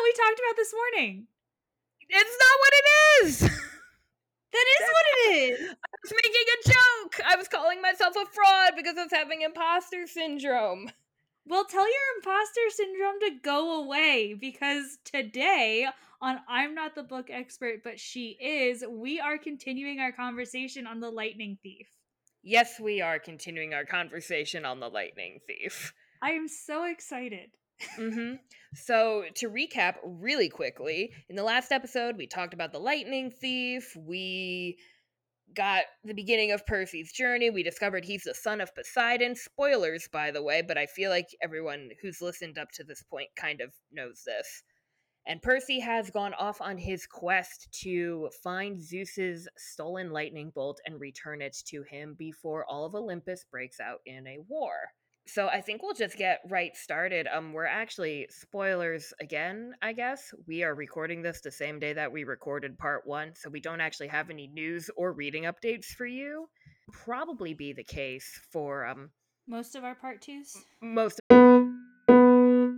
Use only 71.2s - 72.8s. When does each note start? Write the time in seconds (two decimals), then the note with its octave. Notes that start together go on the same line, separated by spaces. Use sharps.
71.30 B3
72.08 B3